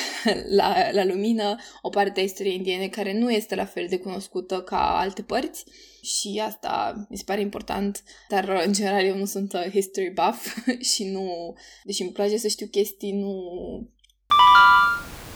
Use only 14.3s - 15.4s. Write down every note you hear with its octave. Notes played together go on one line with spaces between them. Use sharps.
D6
B5
D6
F6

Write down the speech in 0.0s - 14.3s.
la, la lumină o parte a istoriei indiene care nu este la fel de cunoscută ca alte părți și asta mi se pare important, dar în general eu nu sunt history buff și nu, deși îmi place să știu chestii, nu,